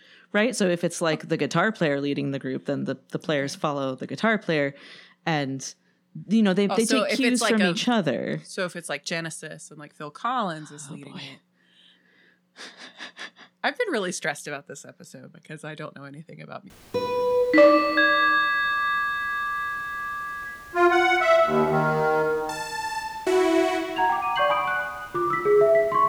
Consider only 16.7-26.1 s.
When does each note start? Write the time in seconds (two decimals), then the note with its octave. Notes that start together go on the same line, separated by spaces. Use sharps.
16.94 B4
17.54 D#4 D5 D6 B6
17.97 G#6
20.75 F4
20.91 F#5
21.21 E5
21.45 D#2
21.71 D#3
22.49 A5
23.26 E4 F#4
23.96 F#5 A#5 G#6 F7
24.09 G5 D6
24.22 D#7
24.36 D5 F#5 C#6 G6 C7 F#7
24.49 G#5 B5 D#6 D7
24.68 F#6
25.14 F4 D6
25.30 E6 B6
25.45 G#4
25.61 E5
25.75 B6
25.92 C6 C#6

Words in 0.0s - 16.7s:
right? So if it's like the guitar player leading the group, then the the players follow the guitar player and you know they, Oh, they so take cues like from a- each other. So if it's like Genesis and like Phil Collins is oh, leading Oh, boy. it. I've been really stressed about this episode because I don't know anything about music.